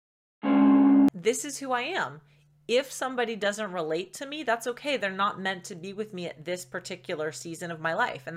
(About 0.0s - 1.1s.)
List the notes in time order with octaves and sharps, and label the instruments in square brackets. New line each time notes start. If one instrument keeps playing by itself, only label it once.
[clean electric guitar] G#3 C#4 D4 C5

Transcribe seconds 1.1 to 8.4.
This is who I am if somebody doesn't relate to me, that's okay. They're not meant to be with me at this particular season of my life, and